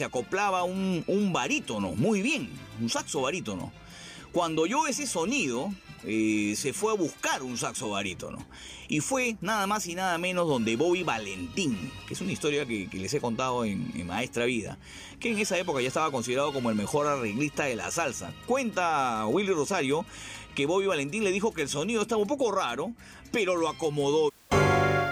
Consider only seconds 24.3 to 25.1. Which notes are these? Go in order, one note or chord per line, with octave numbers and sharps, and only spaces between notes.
G1 G2 F#4 A4 C#5 F5 C6